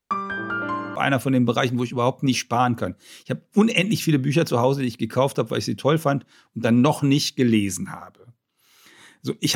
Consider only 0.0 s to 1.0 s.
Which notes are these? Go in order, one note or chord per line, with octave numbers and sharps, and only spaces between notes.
G3 D6
G6
A2
F6
D4
C6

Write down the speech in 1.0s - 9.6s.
einer von den Bereichen, wo ich überhaupt nicht sparen kann. Ich habe unendlich viele Bücher zu Hause, die ich gekauft habe, weil ich sie toll fand und dann noch nicht gelesen habe. So, ich